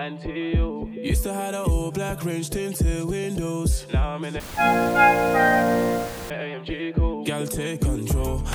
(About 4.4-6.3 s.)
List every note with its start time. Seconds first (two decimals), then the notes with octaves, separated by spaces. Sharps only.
4.57 A#2 F3 A#3 D4 F4 F5 G#5
4.96 F5 G#5
5.34 D#5 G5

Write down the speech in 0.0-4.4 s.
anti you. Used to have the old black range tinted windows. Now I'm in the